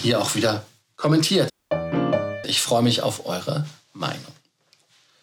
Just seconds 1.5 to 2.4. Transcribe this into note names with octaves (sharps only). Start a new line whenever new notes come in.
E2 D5
C#3 F3 A#3 D4
G#2 D5